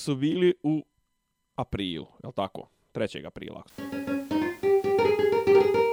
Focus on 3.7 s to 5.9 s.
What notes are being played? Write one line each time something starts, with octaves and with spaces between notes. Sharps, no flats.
C#4
C#4
C#4
D#4
F4
G4
G4
A#4
G#4
G#4
A#4
G4
A#4
G#4
A#4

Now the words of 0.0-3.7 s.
su bili u aprilu, je li tako? 3. aprila, ako